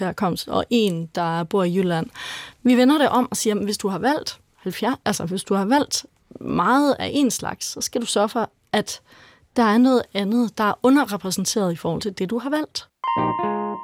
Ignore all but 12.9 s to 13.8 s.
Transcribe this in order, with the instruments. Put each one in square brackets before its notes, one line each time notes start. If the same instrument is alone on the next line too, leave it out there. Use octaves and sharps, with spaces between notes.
[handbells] A#5 C6
[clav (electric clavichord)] A#1 D#4 G4
G#3 F4